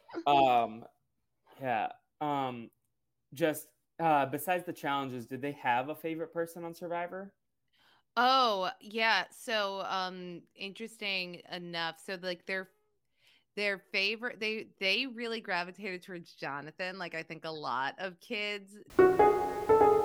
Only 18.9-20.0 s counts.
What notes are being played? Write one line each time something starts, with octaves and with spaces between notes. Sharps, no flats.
F#4
G#4
A4
G#4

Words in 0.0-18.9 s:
Um, yeah. Um, just uh, besides the challenges, did they have a favorite person on Survivor? Oh, yeah. So, um interesting enough. So like their their favorite they they really gravitated towards Jonathan, like I think a lot of kids